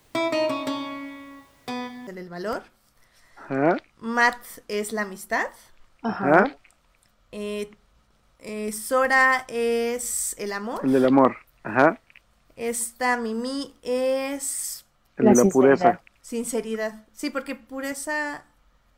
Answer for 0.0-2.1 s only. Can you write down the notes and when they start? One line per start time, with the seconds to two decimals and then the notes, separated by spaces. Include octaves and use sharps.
0.15 E4
0.32 D#4
0.49 C#4
0.67 C#4
1.68 B3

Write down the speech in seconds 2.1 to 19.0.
el, el valor. Ajá. Matt es la amistad. Ajá. Eh, eh, Sora es el amor. El del amor. Ajá. Esta Mimi es El La de la pureza. sinceridad. Sí, porque pureza